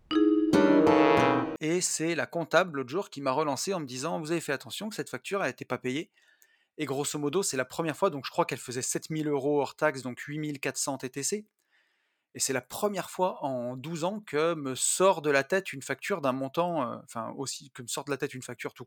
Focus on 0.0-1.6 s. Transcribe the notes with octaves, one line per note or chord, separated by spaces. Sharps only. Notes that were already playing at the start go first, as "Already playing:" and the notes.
D#4 E4 G#4
D#3 E3 G3 C#4 D4
C#3 A4
B2 C4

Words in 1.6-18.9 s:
Et c'est la comptable l'autre jour qui m'a relancé en me disant Vous avez fait attention que cette facture été pas payée. Et grosso modo, c'est la première fois, donc je crois qu'elle faisait 7000 euros hors taxe, donc 8400 TTC. Et c'est la première fois en 12 ans que me sort de la tête une facture d'un montant, euh, enfin aussi, que me sort de la tête une facture tout